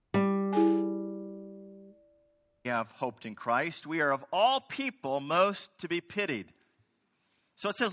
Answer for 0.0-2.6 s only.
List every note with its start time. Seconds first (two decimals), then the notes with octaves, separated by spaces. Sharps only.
0.14 G3
0.53 E4 G#4 G#5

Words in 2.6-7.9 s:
have hoped in Christ, we are of all people most to be pitied. So it says,